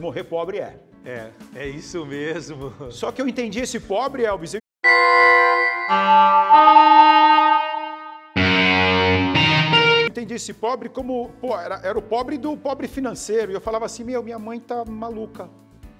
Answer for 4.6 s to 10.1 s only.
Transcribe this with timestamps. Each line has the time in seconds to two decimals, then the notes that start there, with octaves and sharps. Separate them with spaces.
4.84 F4 B4 G5 B6 C7
5.90 G3 A5
6.53 D#4
8.37 F#2
9.35 D#3 A#5
9.73 A#4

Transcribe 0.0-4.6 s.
morrer pobre é. É, é isso mesmo. Só que eu entendi esse pobre, Elvis, eu